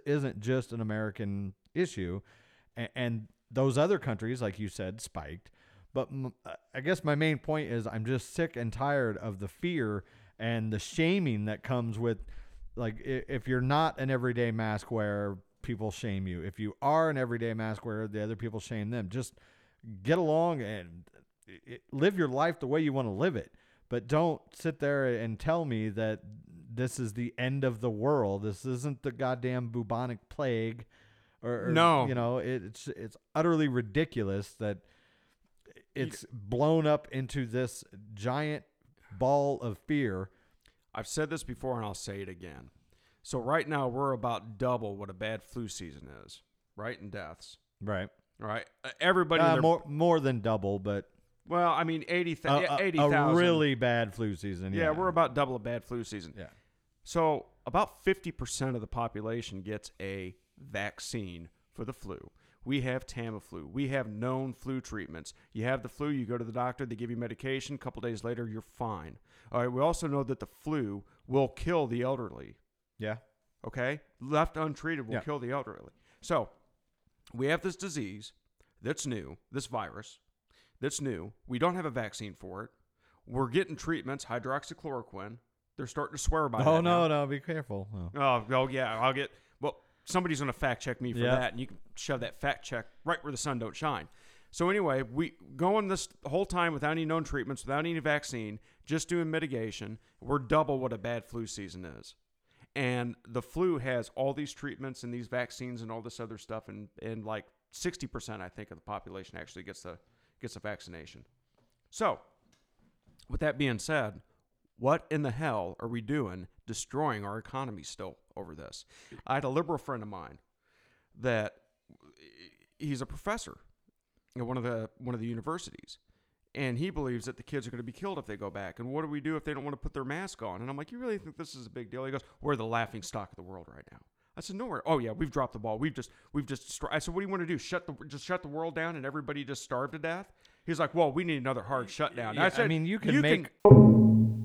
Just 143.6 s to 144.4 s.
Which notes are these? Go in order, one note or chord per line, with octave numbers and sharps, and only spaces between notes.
G#3
C3
A2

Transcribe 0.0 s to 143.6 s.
isn't just an American issue, and, and those other countries, like you said, spiked. But m- uh, I guess my main point is I'm just sick and tired of the fear and the shaming that comes with, like, if you're not an everyday mask wearer, people shame you. If you are an everyday mask wearer, the other people shame them. Just get along and live your life the way you want to live it but don't sit there and tell me that this is the end of the world. This isn't the goddamn bubonic plague, or, or, No. you know, it, it's it's utterly ridiculous that it's blown up into this giant ball of fear. I've said this before and I'll say it again. So right now we're about double what a bad flu season is, right? In deaths, Right. right? Uh, Everybody, Uh, their- more more than double, but well, I mean, 80, a, th- a- 80,000. a really bad flu season. yeah, Yeah, we're about double a bad flu season. yeah. So about 50% of the population gets a vaccine for the flu. We have Tamiflu. We have known flu treatments. You have the flu, you go to the doctor, they give you medication. A couple days later, you're fine. All right. We also know that the flu will kill the elderly. Yeah. Okay, left untreated will Yeah. kill the elderly. So we have this disease that's new, this virus that's new. We don't have a vaccine for it. We're getting treatments, hydroxychloroquine. They're starting to swear by Oh that now. no, no, be careful. Oh. Oh, oh yeah, I'll get. Somebody's gonna fact check me for Yeah. that, and you can shove that fact check right where the sun don't shine. So anyway, we going this whole time without any known treatments, without any vaccine, just doing mitigation. We're double what a bad flu season is, and the flu has all these treatments and these vaccines and all this other stuff, and and like sixty percent, I think, of the population actually gets the gets a vaccination. So, with that being said, what in the hell are we doing destroying our economy still over this? I had a liberal friend of mine that he's a professor at one of the one of the universities. And he believes that the kids are going to be killed if they go back. And what do we do if they don't want to put their mask on? And I'm like, you really think this is a big deal? He goes, we're the laughing stock of the world right now. I said, no, we're. Oh yeah, we've dropped the ball. We've just, we've just. Destroyed. I said, what do you want to do? Shut the, just shut the world down and everybody just starve to death? He's like, well, we need another hard shutdown. Yeah, I said, mean, you can make